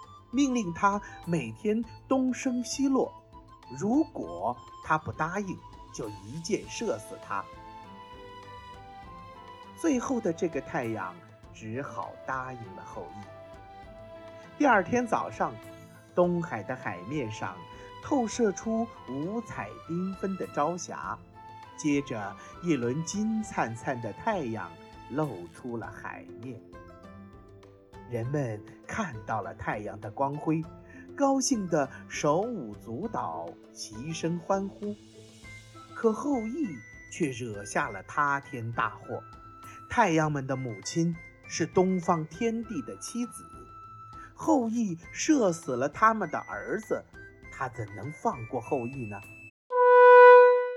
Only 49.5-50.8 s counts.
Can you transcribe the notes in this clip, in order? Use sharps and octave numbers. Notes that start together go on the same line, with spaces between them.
B4